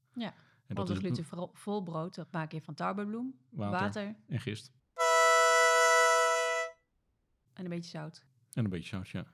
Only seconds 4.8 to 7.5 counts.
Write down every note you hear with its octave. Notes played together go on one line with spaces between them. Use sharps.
B4 E5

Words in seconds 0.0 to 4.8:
Ja, en want een glutenvol brood, dat maak je van tarbebloem, water, water, en gist.